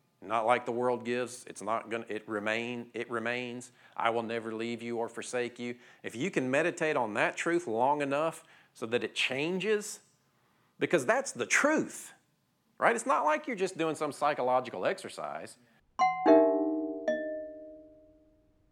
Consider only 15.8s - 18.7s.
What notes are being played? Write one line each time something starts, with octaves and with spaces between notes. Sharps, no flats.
F#5 C6
D4 D#4 G4 A#4 E5
D#5